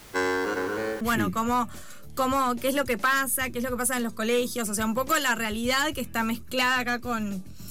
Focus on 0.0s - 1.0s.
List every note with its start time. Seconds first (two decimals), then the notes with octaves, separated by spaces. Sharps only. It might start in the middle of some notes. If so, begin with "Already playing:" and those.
0.15 F#2
0.45 G#2
0.56 F#2
0.67 G#2
0.77 A2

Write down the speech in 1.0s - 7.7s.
Bueno, Sí. cómo, cómo, qué es lo que pasa, qué es lo que pasa en los colegios, o sea, un poco la realidad que está mezclada acá con,